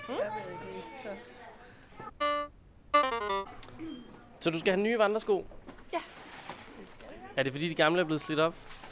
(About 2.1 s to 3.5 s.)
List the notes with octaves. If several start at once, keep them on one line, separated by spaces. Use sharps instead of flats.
D4
D4
C4
A#3
G#3
G3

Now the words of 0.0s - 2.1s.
Mm. Jeg ved ikke, lige. så